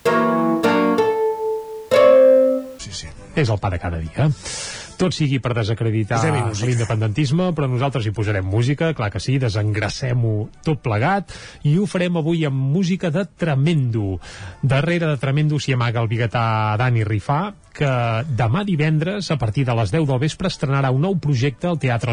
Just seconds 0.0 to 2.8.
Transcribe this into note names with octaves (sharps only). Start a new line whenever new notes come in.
E3 F#3 A#3
F#3 A#3 D4
A4
C4 C#5 D5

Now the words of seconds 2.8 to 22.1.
sí, sí. És el pa de cada dia. Tot sigui per desacreditar l'independentisme, però nosaltres hi posarem música, clar que sí, desengracem-ho tot plegat, i ho farem avui amb música de Tremendo. Darrere de Tremendo s'hi amaga el biguetà Dani Rifà, que demà divendres, a partir de les 10 del vespre, estrenarà un nou projecte al Teatre